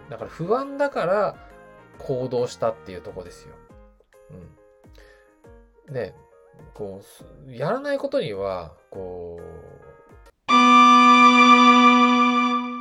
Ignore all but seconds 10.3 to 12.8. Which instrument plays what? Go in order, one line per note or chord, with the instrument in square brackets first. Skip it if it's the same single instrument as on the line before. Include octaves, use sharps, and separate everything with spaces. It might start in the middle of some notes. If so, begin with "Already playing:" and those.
[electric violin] B3 D6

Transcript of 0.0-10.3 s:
だから不安だから行動したっていうとこですよ。うん。ね、こう、やらないことには、こ